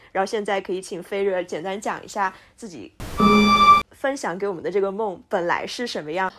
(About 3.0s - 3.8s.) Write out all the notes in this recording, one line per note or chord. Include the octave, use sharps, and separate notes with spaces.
G#3 D6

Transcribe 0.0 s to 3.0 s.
然后现在可以请飞热简单讲一下自己。